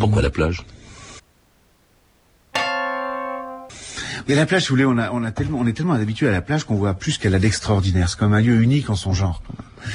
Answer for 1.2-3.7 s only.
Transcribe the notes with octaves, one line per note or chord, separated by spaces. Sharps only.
C4 C#5 F5 A5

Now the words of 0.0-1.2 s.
Pourquoi la plage?